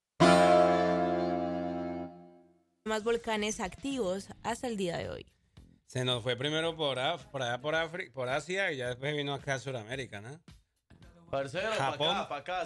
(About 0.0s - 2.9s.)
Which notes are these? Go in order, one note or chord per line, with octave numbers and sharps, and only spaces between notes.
F2 E4 F4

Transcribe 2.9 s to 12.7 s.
más volcanes activos hasta el día de hoy? Se nos fue primero por, Af- por allá por, Afri- por Asia y ya después vino acá a Sudamérica, ¿no? Parcero, para Japón. acá, para acá,